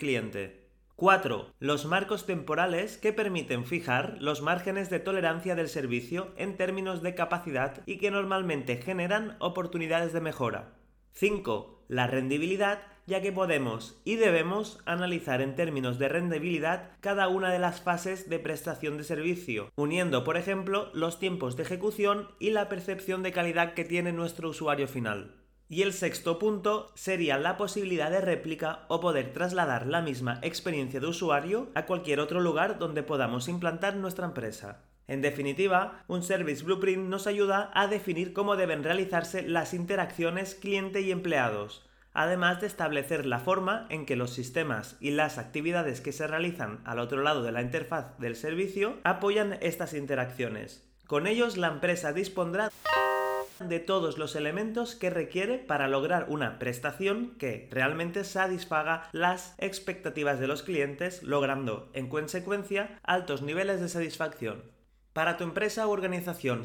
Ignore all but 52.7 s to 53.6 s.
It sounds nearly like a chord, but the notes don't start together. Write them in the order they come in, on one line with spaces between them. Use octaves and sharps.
D#5 A#5 C5 G4